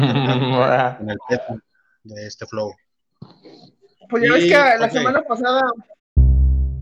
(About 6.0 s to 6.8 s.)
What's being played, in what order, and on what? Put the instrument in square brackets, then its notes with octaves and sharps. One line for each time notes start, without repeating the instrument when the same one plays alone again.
[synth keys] C2